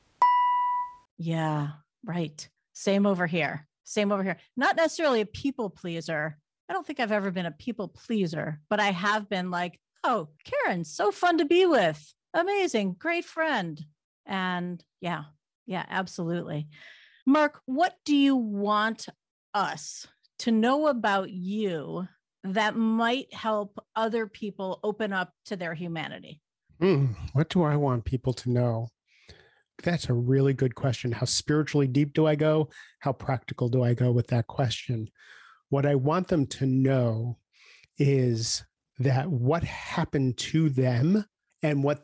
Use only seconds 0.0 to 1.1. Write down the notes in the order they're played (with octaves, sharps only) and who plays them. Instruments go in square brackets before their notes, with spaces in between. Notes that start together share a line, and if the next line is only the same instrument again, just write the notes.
[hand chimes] B5